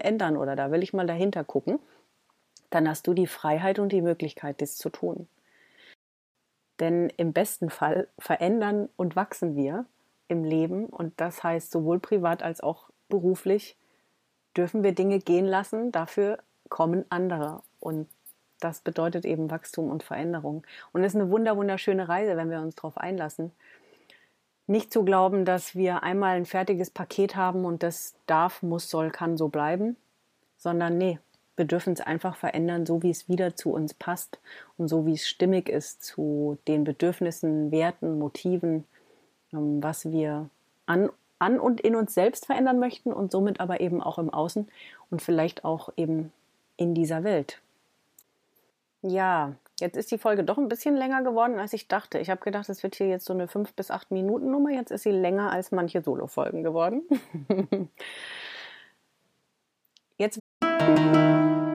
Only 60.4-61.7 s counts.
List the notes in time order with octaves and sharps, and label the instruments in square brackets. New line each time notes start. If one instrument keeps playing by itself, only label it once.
[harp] E4
D#3
[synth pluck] D#4
[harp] D#3
[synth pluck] D#4 [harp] E4